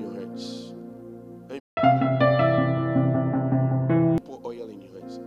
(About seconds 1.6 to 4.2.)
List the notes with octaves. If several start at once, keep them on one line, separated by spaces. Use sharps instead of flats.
E5
C3 F5
C3 E5
C3 D5
E3 E5
C3
E3
C3
C3
C3
C3
C3
E3